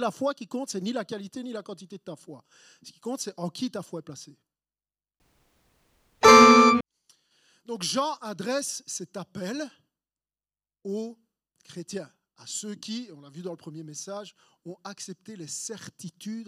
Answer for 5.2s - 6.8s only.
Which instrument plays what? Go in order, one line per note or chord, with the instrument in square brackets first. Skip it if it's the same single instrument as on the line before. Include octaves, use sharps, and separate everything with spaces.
[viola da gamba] A#3 B3 [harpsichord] A4 C5 [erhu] D6